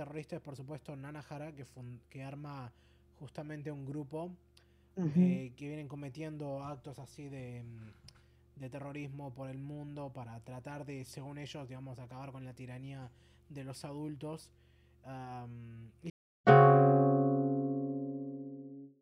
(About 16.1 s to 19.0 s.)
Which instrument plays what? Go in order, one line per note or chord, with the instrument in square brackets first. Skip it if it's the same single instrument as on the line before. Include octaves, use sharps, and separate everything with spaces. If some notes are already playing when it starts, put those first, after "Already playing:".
[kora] C#3 C4 C#4 F#4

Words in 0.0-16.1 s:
terrorista es por supuesto Nanahara, que, que arma justamente un grupo eh, que vienen cometiendo actos así de, de, terrorismo por el mundo para tratar de, según ellos, digamos, acabar con la tiranía de los adultos. y